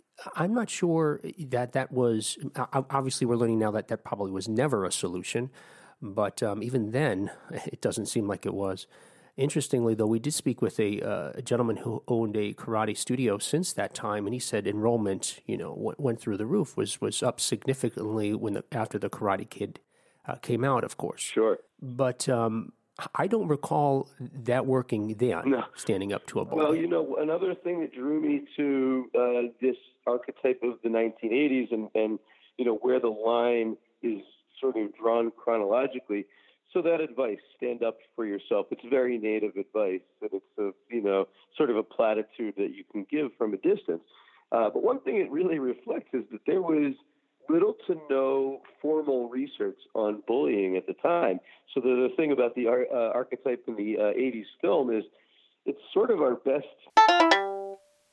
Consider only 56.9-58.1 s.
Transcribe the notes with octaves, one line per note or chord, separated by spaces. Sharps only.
A4
F4
E4
G3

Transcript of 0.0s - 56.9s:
I'm not sure that that was. Obviously, we're learning now that that probably was never a solution, but um, even then, it doesn't seem like it was. Interestingly, though, we did speak with a, uh, a, gentleman who owned a karate studio since that time, and he said enrollment, you know, went, went through the roof, was was up significantly when the, after the Karate Kid uh, came out, of course. Sure, but um, I don't recall that working then, no. standing up to a ball. Well, you know, another thing that drew me to uh, this archetype of the 1980s and, and, you know, where the line is sort of drawn chronologically. So that advice, stand up for yourself, it's very native advice. And it's a, you know, sort of a platitude that you can give from a distance. Uh, but one thing it really reflects is that there was– little to no formal research on bullying at the time. So the, the thing about the uh, archetype in the uh, 80s film is it's sort of our best